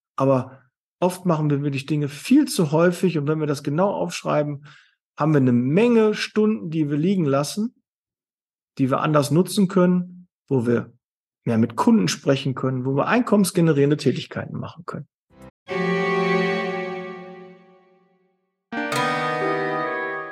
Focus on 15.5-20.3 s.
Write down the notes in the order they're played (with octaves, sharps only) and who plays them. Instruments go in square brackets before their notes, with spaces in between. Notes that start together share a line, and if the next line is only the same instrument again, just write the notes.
[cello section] F3 F#3 A3 F#4 G4 C#5
[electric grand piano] A#3 D4 [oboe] G5
[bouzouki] D#3 B3 [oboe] D#5
[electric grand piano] E4 G4
[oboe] C#5